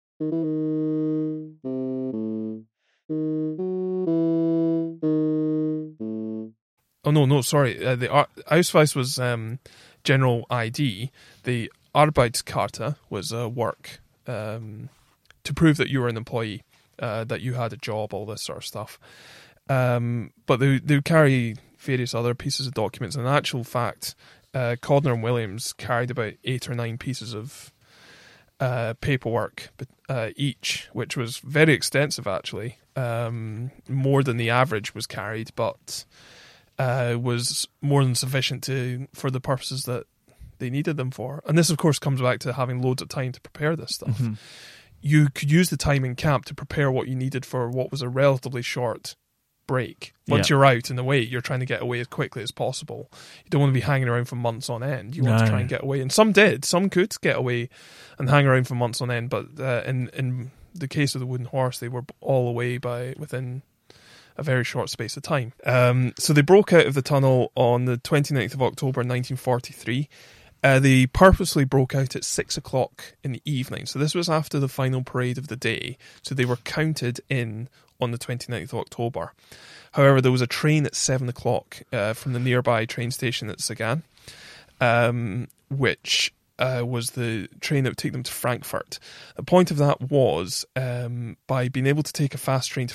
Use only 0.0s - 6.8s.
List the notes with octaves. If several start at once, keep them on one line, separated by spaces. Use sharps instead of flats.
D#3
E3
D#3
C3
A2
D#3
F#3
E3
D#3
A2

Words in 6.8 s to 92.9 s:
oh no, no, sorry. Uh, the Ar- Ausweis was um, general ID. The Arbeitskarte was uh, work um, to prove that you were an employee, uh, that you had a job, all this sort of stuff. Um, but they they carry various other pieces of documents. In actual fact, uh, Codner and Williams carried about eight or nine pieces of uh, paperwork uh, each, which was very extensive actually, um, more than the average was carried, but uh, was more than sufficient to for the purposes that they needed them for. And this, of course, comes back to having loads of time to prepare this stuff. Mhm. you could use the time in camp to prepare what you needed for what was a relatively short break. Once Yeah. you're out and away, you're trying to get away as quickly as possible. You don't want to be hanging around for months on end. You want to try and get away, and some did. Some could get away and hang around for months on end. But uh, in in the case of the wooden horse, they were all away by within a very short space of time. Um, so they broke out of the tunnel on the 29th of October 1943. Uh, they purposely broke out at six o'clock in the evening. So this was after the final parade of the day. So they were counted in on the 29th of October. However, there was a train at seven o'clock uh, from the nearby train station at Sagan, um, which uh, was the train that would take them to Frankfurt. The point of that was um, by being able to take a fast train to